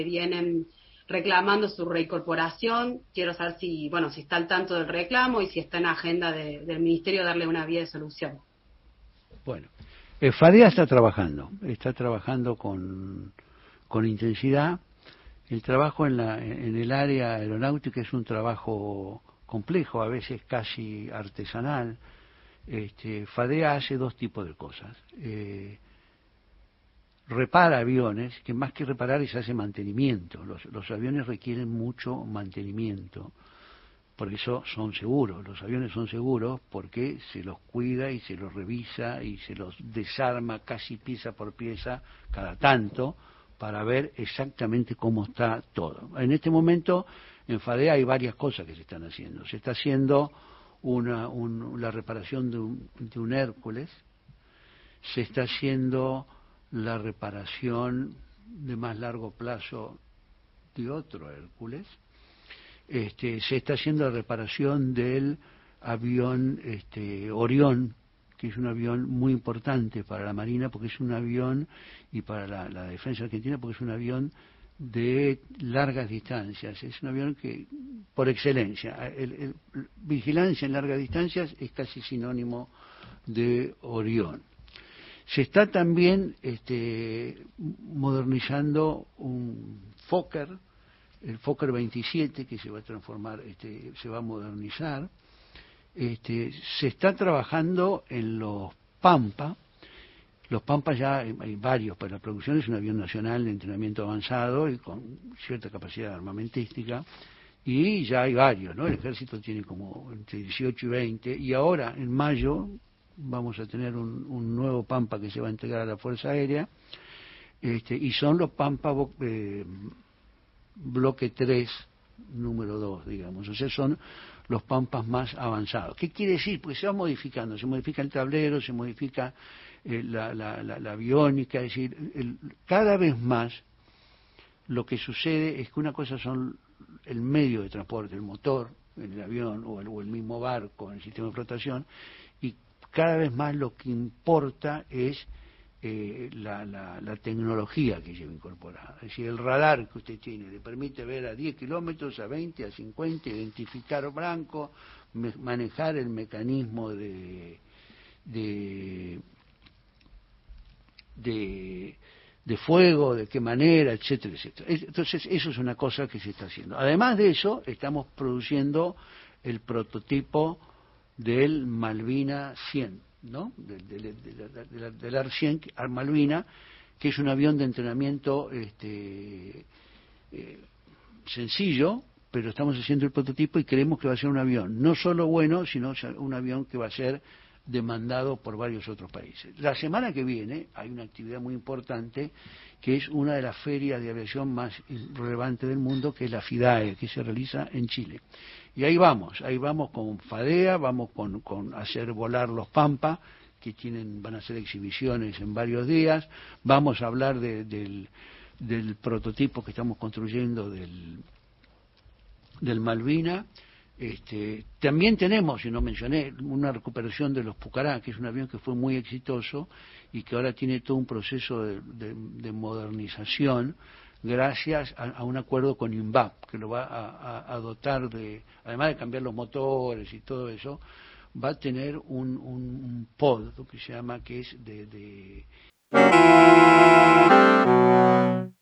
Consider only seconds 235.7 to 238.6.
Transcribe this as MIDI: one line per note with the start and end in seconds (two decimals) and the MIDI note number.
235.94 236.07 49
235.94 236.07 54
235.94 236.07 58
235.94 236.07 61
235.94 236.07 62
235.94 236.07 67
236.11 237.26 39
236.11 237.26 52
236.11 237.26 64
236.11 237.26 65
237.29 237.64 55
237.29 237.64 57
237.29 237.64 60
237.29 237.64 62
237.29 237.64 67
237.65 238.43 47
237.65 238.43 54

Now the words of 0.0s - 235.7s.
vienen reclamando su reincorporación. Quiero saber si, bueno, si está al tanto del reclamo y si está en agenda del ministerio darle una vía de solución. Bueno, eh, FADEA está trabajando, está trabajando con, con intensidad. El trabajo en, la, en el área aeronáutica es un trabajo complejo, a veces casi artesanal este, FADEA hace dos tipos de cosas. Eh, repara aviones, que más que reparar es hace mantenimiento. Los, aviones requieren mucho mantenimiento, por eso son seguros. Los aviones son seguros porque se los cuida y se los revisa y se los desarma casi pieza por pieza cada tanto para ver exactamente cómo está todo. En este momento en FADEA hay varias cosas que se están haciendo. Se está haciendo una, la reparación de un, de un Hércules, se está haciendo la reparación de más largo plazo de otro Hércules, este, se está haciendo la reparación del avión este, Orión, que es un avión muy importante para la Marina, porque es un avión, y para la, defensa argentina, porque es un avión de largas distancias. Es un avión que, por excelencia, el, vigilancia en largas distancias es casi sinónimo de Orión. Se está también este, modernizando un Fokker, el Fokker 27, que se va a transformar, este, se va a modernizar. Este, se está trabajando en los Pampa, los Pampas ya hay varios, para la producción es un avión nacional de entrenamiento avanzado y con cierta capacidad armamentística, y ya hay varios, ¿no? El ejército tiene como entre 18 y 20, y ahora en mayo vamos a tener un, nuevo Pampa que se va a integrar a la Fuerza Aérea, este, y son los Pampa eh, bloque 3, número 2, digamos, o sea, son los Pampas más avanzados. ¿Qué quiere decir? Pues se va modificando, se modifica el tablero, se modifica eh, la, la, la, aviónica, es decir, cada vez más lo que sucede es que una cosa son el medio de transporte, el motor, el avión o el, mismo barco, el sistema de flotación, cada vez más lo que importa es eh, la, la, tecnología que lleva incorporada. Es decir, el radar que usted tiene le permite ver a 10 kilómetros, a 20, a 50, identificar blanco, manejar el mecanismo de, de de, de fuego, de qué manera, etcétera, etcétera. Entonces, eso es una cosa que se está haciendo. Además de eso, estamos produciendo el prototipo del Malvina 100, ¿no? Del, del, del, AR-100, Malvina, que es un avión de entrenamiento este, eh, sencillo, pero estamos haciendo el prototipo y creemos que va a ser un avión no solo bueno, sino un avión que va a ser demandado por varios otros países. La semana que viene hay una actividad muy importante que es una de las ferias de aviación más relevantes del mundo, que es la FIDAE, que se realiza en Chile. Y ahí vamos, ahí vamos con FADEA, vamos con, con hacer volar los Pampa, que tienen, van a hacer exhibiciones en varios días, vamos a hablar del, del prototipo que estamos construyendo del, Malvina, este, también tenemos, y no mencioné, una recuperación de los Pucará, que es un avión que fue muy exitoso y que ahora tiene todo un proceso de, modernización gracias a, un acuerdo con INVAP, que lo va a, dotar de, además de cambiar los motores y todo eso, va a tener un, pod, lo que se llama, que es de,